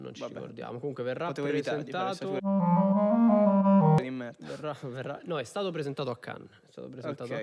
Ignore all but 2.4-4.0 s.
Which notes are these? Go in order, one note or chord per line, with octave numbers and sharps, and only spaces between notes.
G3
F3
G3
G#3
A#3
G#3
G3
G3
D#3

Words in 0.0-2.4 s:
Non ci Vabbè. ricordiamo. Comunque verrà Potevo presentato.